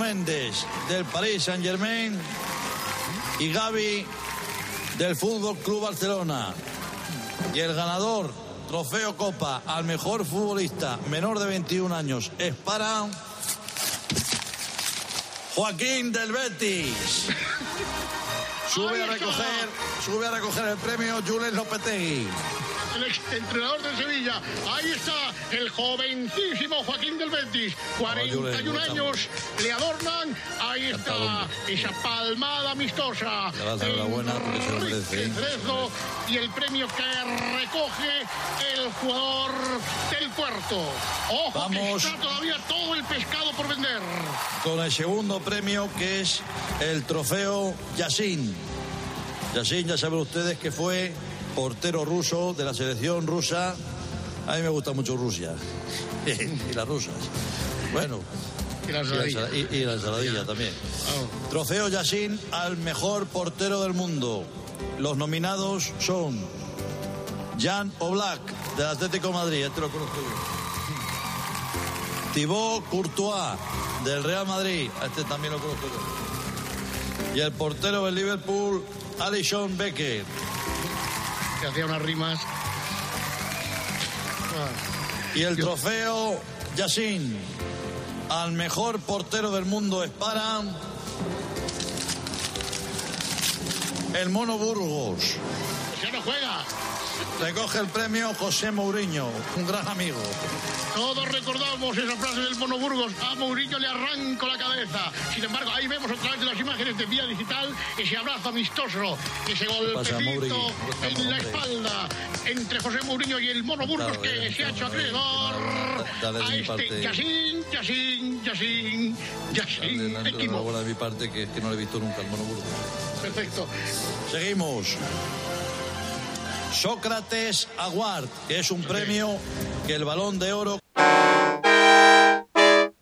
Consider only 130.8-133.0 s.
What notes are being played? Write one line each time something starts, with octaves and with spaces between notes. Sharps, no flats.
D3 D#3 F#3 C4 F#4
G#3 E4 A#4 G5
G#3 E4 G#4 D5